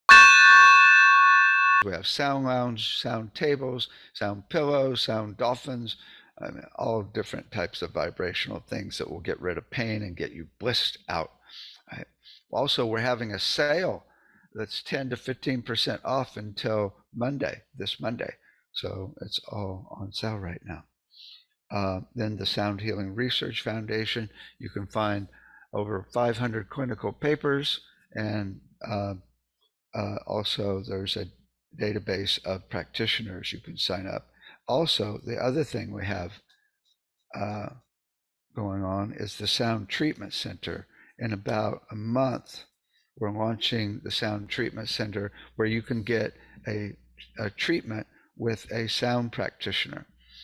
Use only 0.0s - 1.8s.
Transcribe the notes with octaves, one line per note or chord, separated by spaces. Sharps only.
C#6 F#6 G6 A6 E7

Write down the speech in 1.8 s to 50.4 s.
We have sound lounge, sound tables, sound pillows, sound dolphins, I mean, all different types of vibrational things that will get rid of pain and get you blissed out. Also, we're having a sale that's 10 to 15% off until Monday, this Monday. So it's all on sale right now. Uh, then the Sound Healing Research Foundation, you can find over 500 clinical papers, and uh, uh, also there's a database of practitioners you can sign up. Also, the other thing we have uh, going on is the Sound Treatment Center. In about a month, we're launching the Sound Treatment Center where you can get a, a treatment with a sound practitioner.